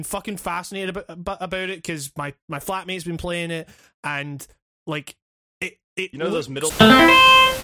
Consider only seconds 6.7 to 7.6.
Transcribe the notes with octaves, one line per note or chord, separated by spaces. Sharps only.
A3
C4
E4
C5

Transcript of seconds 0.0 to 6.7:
fucking fascinated about about, it because my my flatmate's been playing it, and like it. it you know those middle